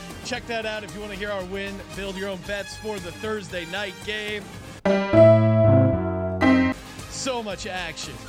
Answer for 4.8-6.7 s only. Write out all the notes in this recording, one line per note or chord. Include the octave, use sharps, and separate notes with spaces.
G3
A2 E4 E5
G#2 C3
F#2
C4 D#4 B6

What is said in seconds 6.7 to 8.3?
So much action